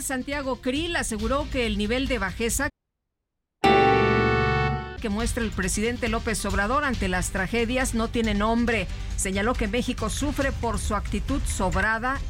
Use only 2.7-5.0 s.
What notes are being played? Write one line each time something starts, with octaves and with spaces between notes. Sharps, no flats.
C#2 A#2 E3 A3 F#4 G4 A4